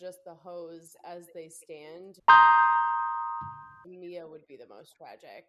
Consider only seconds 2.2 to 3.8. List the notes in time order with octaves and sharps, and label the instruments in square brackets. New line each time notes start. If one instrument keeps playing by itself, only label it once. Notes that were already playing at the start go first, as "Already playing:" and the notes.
[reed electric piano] A#5 C6 D#6 G6